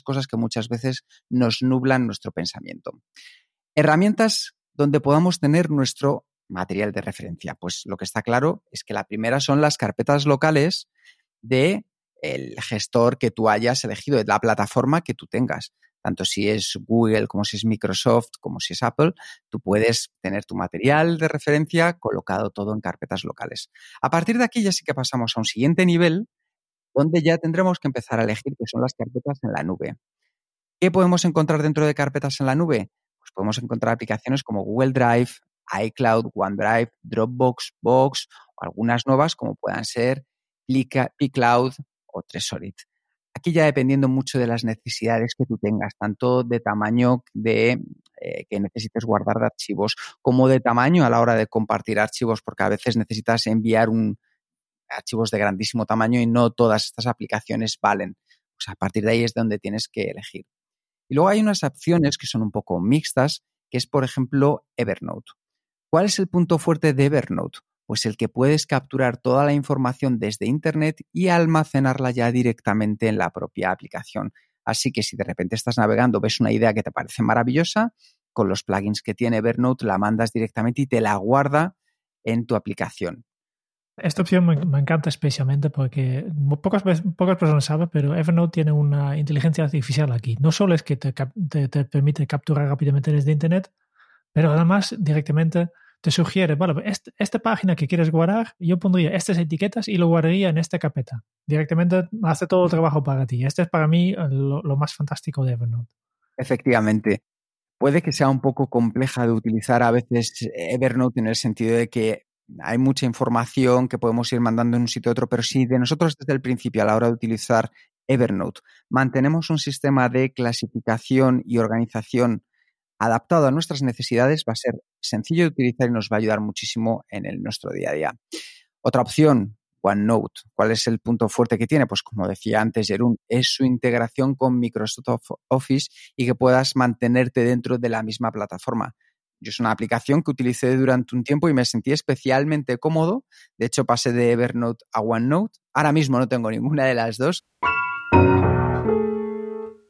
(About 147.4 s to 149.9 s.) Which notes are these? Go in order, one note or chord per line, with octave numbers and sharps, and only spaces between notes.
B5 C#6 F6 E7
G1 F#2 B2 F#3 A#5 D#7
B1 E2
A3 G#4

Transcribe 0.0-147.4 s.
cosas que muchas veces nos nublan nuestro pensamiento. Herramientas donde podamos tener nuestro material de referencia. Pues lo que está claro es que la primera son las carpetas locales de el gestor que tú hayas elegido, de la plataforma que tú tengas. Tanto si es Google como si es Microsoft, como si es Apple, tú puedes tener tu material de referencia colocado todo en carpetas locales. A partir de aquí ya sí que pasamos a un siguiente nivel donde ya tendremos que empezar a elegir qué son las carpetas en la nube. ¿Qué podemos encontrar dentro de carpetas en la nube? Pues podemos encontrar aplicaciones como Google Drive, iCloud, OneDrive, Dropbox, Box o algunas nuevas como puedan ser pCloud o Tresorit. Aquí ya dependiendo mucho de las necesidades que tú tengas, tanto de tamaño de eh, que necesites guardar de archivos, como de tamaño a la hora de compartir archivos, porque a veces necesitas enviar un, archivos de grandísimo tamaño y no todas estas aplicaciones valen. Pues a partir de ahí es donde tienes que elegir. Y luego hay unas opciones que son un poco mixtas, que es por ejemplo Evernote. ¿Cuál es el punto fuerte de Evernote? Pues el que puedes capturar toda la información desde Internet y almacenarla ya directamente en la propia aplicación. Así que si de repente estás navegando, ves una idea que te parece maravillosa, con los plugins que tiene Evernote la mandas directamente y te la guarda en tu aplicación. Esta opción me, encanta especialmente porque pocas, pocas personas saben, pero Evernote tiene una inteligencia artificial aquí. No solo es que te, te permite capturar rápidamente desde Internet, pero además directamente te sugiere, bueno, esta página que quieres guardar, yo pondría estas etiquetas y lo guardaría en esta carpeta. Directamente hace todo el trabajo para ti. Este es para mí lo, lo más fantástico de Evernote. Efectivamente. Puede que sea un poco compleja de utilizar a veces Evernote en el sentido de que hay mucha información que podemos ir mandando en un sitio a otro, pero si de nosotros desde el principio a la hora de utilizar Evernote mantenemos un sistema de clasificación y organización adaptado a nuestras necesidades, va a ser sencillo de utilizar y nos va a ayudar muchísimo en nuestro día a día. Otra opción, OneNote. ¿Cuál es el punto fuerte que tiene? Pues como decía antes Jerún, es su integración con Microsoft Office y que puedas mantenerte dentro de la misma plataforma. Yo es una aplicación que utilicé durante un tiempo y me sentí especialmente cómodo. De hecho, pasé de Evernote a OneNote. Ahora mismo no tengo ninguna de las dos,